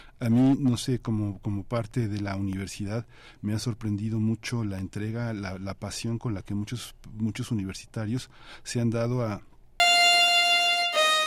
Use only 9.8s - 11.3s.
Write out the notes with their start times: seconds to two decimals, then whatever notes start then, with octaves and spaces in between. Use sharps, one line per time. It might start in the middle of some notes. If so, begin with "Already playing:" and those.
Already playing: F5
10.94 D#5